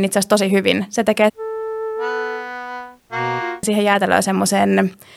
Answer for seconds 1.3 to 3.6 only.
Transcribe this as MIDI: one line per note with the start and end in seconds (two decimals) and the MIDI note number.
1.37 2.46 69
1.99 2.92 59
3.12 3.36 47
3.12 3.54 58
3.12 3.54 66
3.12 3.54 70
3.41 3.54 65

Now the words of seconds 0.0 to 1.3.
itse asiassa tosi hyvin. Se tekee